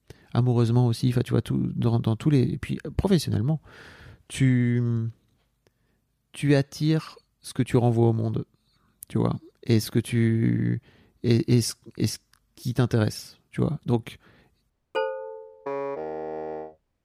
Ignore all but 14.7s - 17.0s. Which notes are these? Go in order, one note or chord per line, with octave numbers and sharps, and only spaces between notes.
A4 C5 A5
C#3
D#2